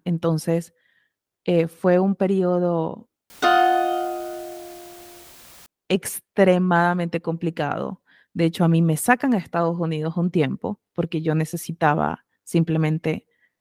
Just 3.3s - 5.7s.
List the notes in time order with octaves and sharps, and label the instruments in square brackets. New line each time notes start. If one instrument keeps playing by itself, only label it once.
[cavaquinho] F4 D#5 F#5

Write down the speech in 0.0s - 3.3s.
Entonces, eh, fue un periodo